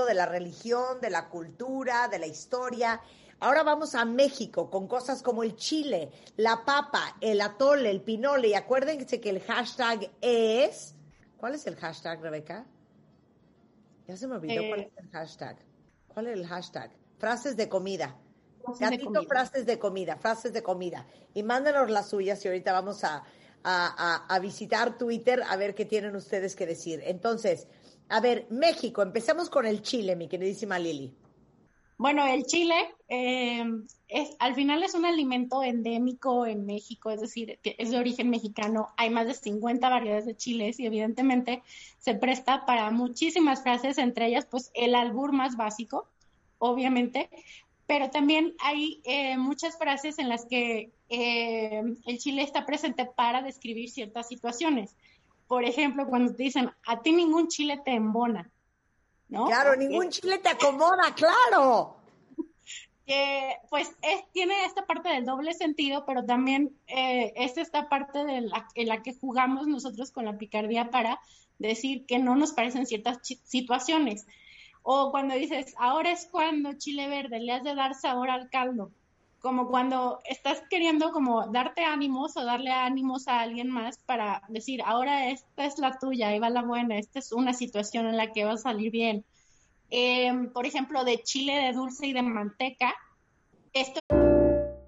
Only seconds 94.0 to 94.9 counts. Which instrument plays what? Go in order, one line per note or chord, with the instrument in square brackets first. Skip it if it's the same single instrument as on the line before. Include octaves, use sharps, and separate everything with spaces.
[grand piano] C2 B2 G3 D4 F4 [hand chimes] D5
[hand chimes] D5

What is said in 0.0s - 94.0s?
de la religión, de la cultura, de la historia. Ahora vamos a México con cosas como el chile, la papa, el atole, el pinole. Y acuérdense que el hashtag es... ¿Cuál es el hashtag, Rebeca? Ya se me olvidó Eh, cuál es el hashtag. ¿Cuál es el hashtag? Frases de comida. De Gatito, comida. frases de comida, frases de comida. Y mándenos las suyas y ahorita vamos a, a, a- a visitar Twitter a ver qué tienen ustedes que decir. Entonces, a ver, México, empecemos con el chile, mi queridísima Lili. Bueno, el chile eh, es, al final es un alimento endémico en México, es decir, que es de origen mexicano. Hay más de 50 variedades de chiles y evidentemente se presta para muchísimas frases, entre ellas pues el albur más básico, obviamente, pero también hay eh, muchas frases en las que eh, el chile está presente para describir ciertas situaciones. Por ejemplo, cuando te dicen, a ti ningún chile te embona. ¿no? Claro, ningún chile te acomoda, claro. que pues es, tiene esta parte del doble sentido, pero también eh, es esta parte de la, en la que jugamos nosotros con la picardía para decir que no nos parecen ciertas situaciones. O cuando dices, ahora es cuando chile verde, le has de dar sabor al caldo. Como cuando estás queriendo como darte ánimos o darle ánimos a alguien más para decir, ahora esta es la tuya, ahí va la buena, esta es una situación en la que va a salir bien. Eh, por ejemplo, de chile de dulce y de manteca. Esto